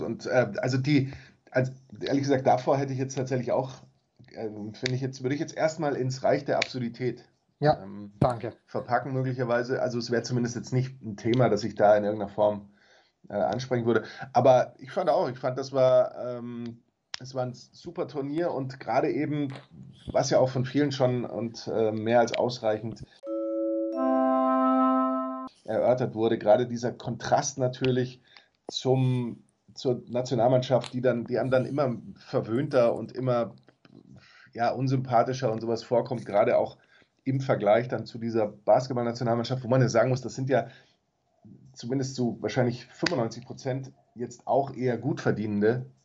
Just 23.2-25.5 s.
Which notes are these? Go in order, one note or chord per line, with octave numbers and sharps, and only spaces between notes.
E4 C#5
C4 E5